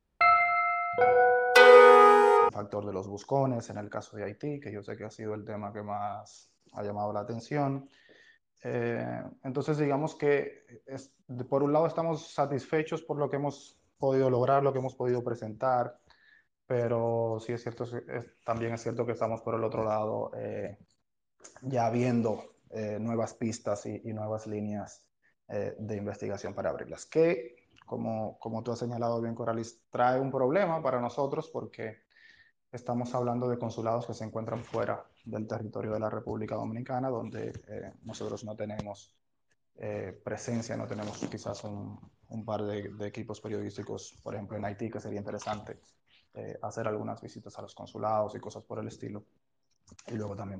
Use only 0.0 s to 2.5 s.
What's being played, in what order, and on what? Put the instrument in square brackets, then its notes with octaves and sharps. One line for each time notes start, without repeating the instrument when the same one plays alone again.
[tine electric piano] F5 E6 C7
B4 F#5
[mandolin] B3 [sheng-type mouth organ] G#4 A#4